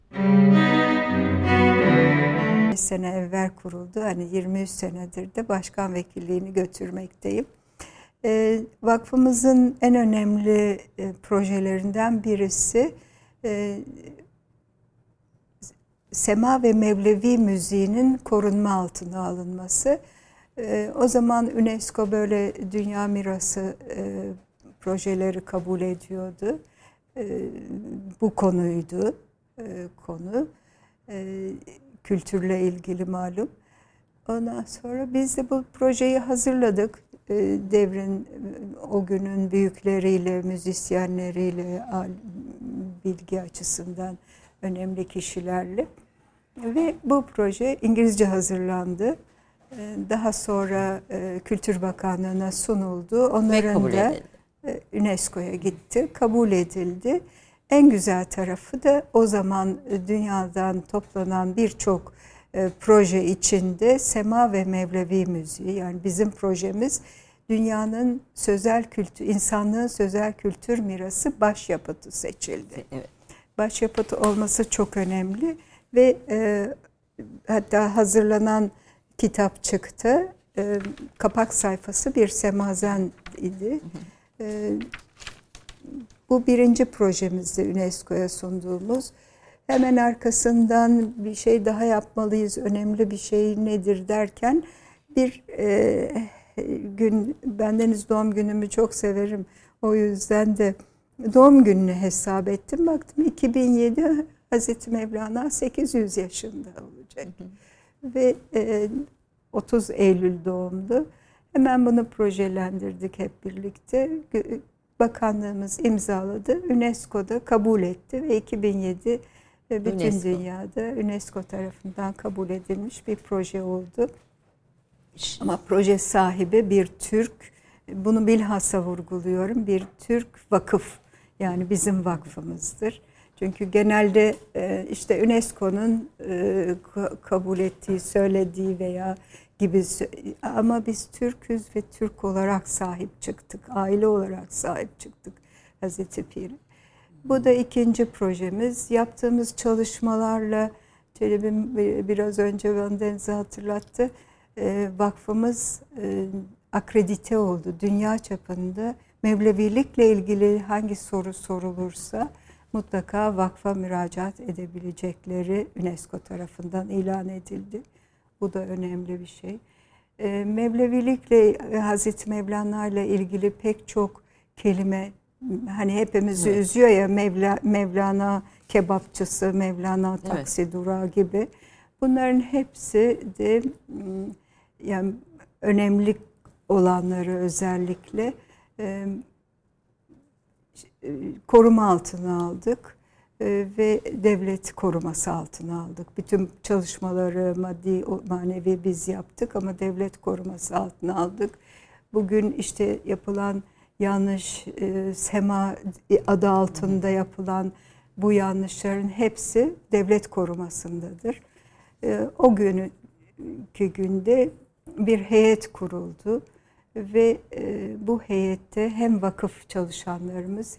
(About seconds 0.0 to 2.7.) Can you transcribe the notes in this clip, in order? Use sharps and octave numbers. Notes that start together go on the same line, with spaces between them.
C#3 G3
B3 D#4
F#2 C3
B3 F#4
D3 E3
A3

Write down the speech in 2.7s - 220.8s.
e, sene evvel kuruldu. Hani 23 senedir de başkan vekilliğini götürmekteyim. E, vakfımızın en önemli e, projelerinden birisi Sema ve Mevlevi müziğinin korunma altına alınması. E, o zaman UNESCO böyle dünya mirası e, projeleri kabul ediyordu. E, bu konuydu e, konu. E, kültürle ilgili malum. Ondan sonra biz de bu projeyi hazırladık. E, devrin o günün büyükleriyle, müzisyenleriyle, bilgi açısından önemli kişilerle. Ve bu proje İngilizce hazırlandı. Ee, daha sonra e, Kültür Bakanlığı'na sunuldu. Onların da e, UNESCO'ya gitti, kabul edildi. En güzel tarafı da o zaman e, dünyadan toplanan birçok proje içinde Sema ve Mevlevi müziği yani bizim projemiz dünyanın sözel kültür, insanlığın sözel kültür mirası başyapıtı seçildi. Evet. Başyapıtı olması çok önemli ve e, hatta hazırlanan kitap çıktı. E, kapak sayfası bir semazen idi. E, bu birinci projemizdi UNESCO'ya sunduğumuz. Hemen arkasından bir şey daha yapmalıyız, önemli bir şey nedir derken bir e, gün, bendeniz doğum günümü çok severim. O yüzden de doğum gününü hesap ettim. Baktım 2007 Hazreti Mevlana 800 yaşında olacak. Hı hı ve 30 e, Eylül doğumlu. Hemen bunu projelendirdik hep birlikte. bakanlığımız imzaladı. UNESCO'da kabul etti ve 2007 ve bütün UNESCO. dünyada UNESCO tarafından kabul edilmiş bir proje oldu. Ama proje sahibi bir Türk, bunu bilhassa vurguluyorum, bir Türk vakıf yani bizim vakfımızdır. Çünkü genelde e, işte UNESCO'nun e, ka- kabul ettiği, söylediği veya gibi ama biz Türk'üz ve Türk olarak sahip çıktık, aile olarak sahip çıktık Hazreti Pir'e. Bu da ikinci projemiz. Yaptığımız çalışmalarla Çelebi'm biraz önce Van Deniz'i hatırlattı. E, vakfımız akredite oldu. Dünya çapında Mevlevilikle ilgili hangi soru sorulursa mutlaka vakfa müracaat edebilecekleri UNESCO tarafından ilan edildi. Bu da önemli bir şey. E, Mevlevilikle e, Hazreti Mevlana ile ilgili pek çok kelime hani hepimizi Evet. üzüyor ya Mevla, Mevlana kebapçısı, Mevlana Evet. taksi durağı gibi. Bunların hepsi de mm, yani önemli olanları özellikle koruma altına aldık e, ve devlet koruması altına aldık. Bütün çalışmaları maddi manevi biz yaptık ama devlet koruması altına aldık. Bugün işte yapılan yanlış e, SEMA adı altında yapılan bu yanlışların hepsi devlet korumasındadır. E, o günkü günde bir heyet kuruldu ve e, bu heyette hem vakıf çalışanlarımız